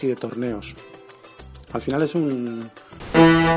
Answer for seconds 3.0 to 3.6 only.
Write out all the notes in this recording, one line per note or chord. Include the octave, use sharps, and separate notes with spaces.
E3